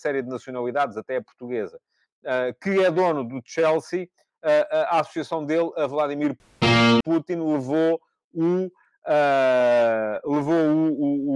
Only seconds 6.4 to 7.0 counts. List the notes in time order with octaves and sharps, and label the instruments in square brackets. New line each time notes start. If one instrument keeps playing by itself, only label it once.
[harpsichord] A#2 [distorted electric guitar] A#3